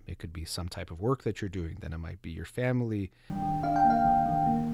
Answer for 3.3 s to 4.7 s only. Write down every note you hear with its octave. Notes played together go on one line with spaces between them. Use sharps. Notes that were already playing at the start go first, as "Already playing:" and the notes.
Already playing: D#3 G3 D4 G5
D#3
D4 F5
G5
A#3
F5
D#3
D#3
A#3